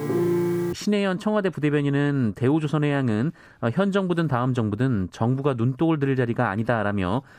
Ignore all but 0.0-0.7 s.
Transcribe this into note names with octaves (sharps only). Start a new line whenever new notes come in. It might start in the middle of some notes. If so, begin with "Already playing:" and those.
Already playing: A#2 D3
F3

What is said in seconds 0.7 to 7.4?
신혜연 청와대 부대변인은 대우조선해양은 어, 현 정부든 다음 정부든 정부가 눈독을 들일 자리가 아니다라며